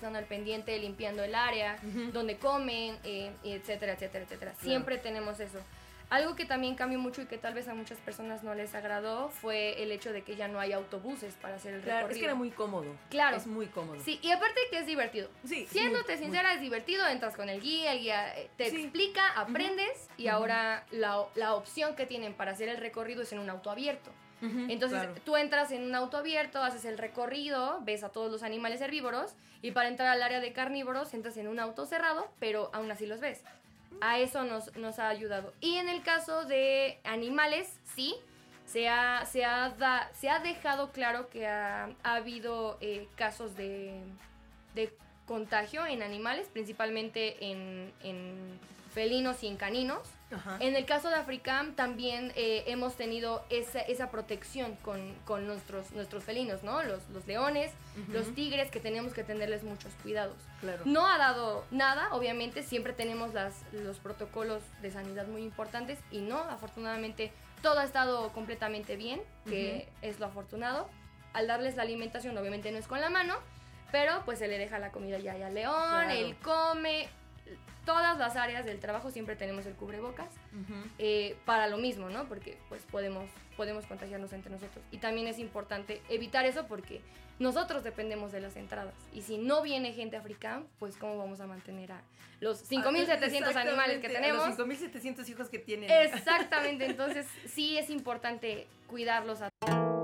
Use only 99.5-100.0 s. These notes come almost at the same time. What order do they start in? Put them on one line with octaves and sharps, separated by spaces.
A3 E3 A#3